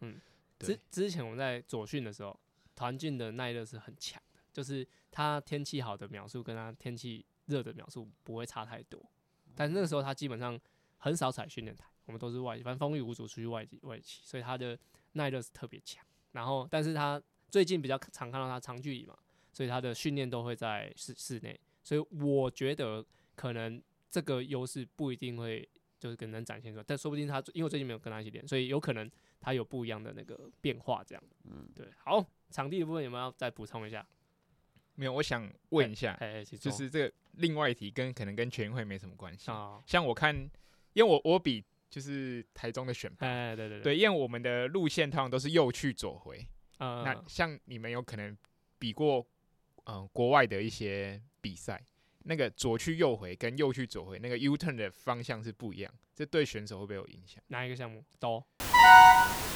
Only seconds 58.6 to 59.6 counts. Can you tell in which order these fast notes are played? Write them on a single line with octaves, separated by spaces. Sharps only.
B5 A#5 F#5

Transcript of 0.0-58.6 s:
嗯，之之前我们在左训的时候，团俊的耐热是很强的，就是他天气好的秒数跟他天气热的秒数不会差太多。但是那个时候他基本上很少踩训练台，我们都是外，反正风雨无阻出去外外骑，所以他的耐热是特别强。然后，但是他最近比较常看到他长距离嘛。所以他的训练都会在室室内，所以我觉得可能这个优势不一定会就是可能展现出来，但说不定他因为最近没有跟他一起练，所以有可能他有不一样的那个变化，这样。嗯，对。好，场地的部分有没有要再补充一下？没有，我想问一下，就是这个另外一题跟可能跟全运会没什么关系。哦、像我看，因为我我比就是台中的选拔，哎，对对对，对，因为我们的路线通常都是右去左回。嗯，那像你们有可能比过。嗯国外的一些比赛，那个左去右回跟右去左回那个 U turn 的方向是不一样，这对选手会不会有影响？哪一个项目都